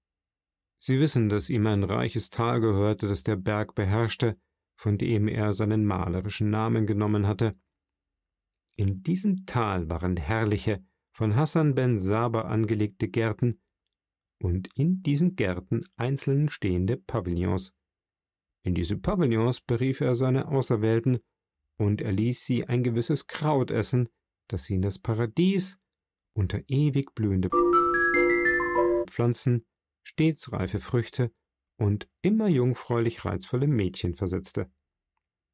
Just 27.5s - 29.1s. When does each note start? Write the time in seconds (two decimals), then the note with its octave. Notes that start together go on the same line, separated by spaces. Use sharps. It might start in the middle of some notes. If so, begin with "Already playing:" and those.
27.52 D4 F4 B4 D6
27.73 E6
27.94 G#6
28.14 D4 F4 B4 C7
28.30 B6
28.45 A6
28.60 C6
28.75 F4 B4 D5 B5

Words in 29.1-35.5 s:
Pflanzen, stets reife Früchte und immer jungfräulich reizvolle Mädchen versetzte.